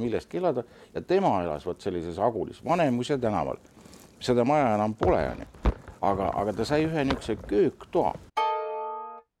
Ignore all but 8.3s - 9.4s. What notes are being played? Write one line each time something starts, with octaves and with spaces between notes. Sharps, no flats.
A#3 A4 D#5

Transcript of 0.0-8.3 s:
millestki elada ja tema elas vot sellises Agulis, Vanemuise tänaval. seda maja enam pole, onju. aga, aga ta sai ühe niisuguse kööktoa,